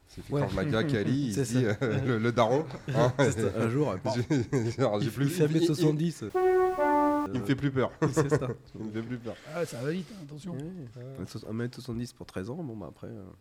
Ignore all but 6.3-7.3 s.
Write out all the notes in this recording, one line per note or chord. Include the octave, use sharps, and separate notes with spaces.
F#4
D4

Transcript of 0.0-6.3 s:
C'est Ouais. quand Maga, Kali, il dit euh, le, le daron. hein, un jour, bon, j'ai genre, j'ai il, plus il fait il- il- 1m70.